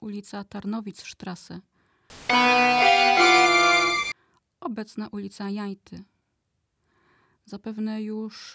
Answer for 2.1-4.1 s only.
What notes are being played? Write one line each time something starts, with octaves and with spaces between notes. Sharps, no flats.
D#3 B3 F#5 B5
G4 F5
E3 F4 D6 C7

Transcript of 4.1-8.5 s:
obecna ulica Jajty. Zapewne już